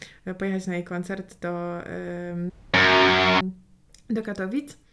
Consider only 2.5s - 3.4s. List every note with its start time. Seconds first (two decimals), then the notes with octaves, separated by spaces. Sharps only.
2.74 F#2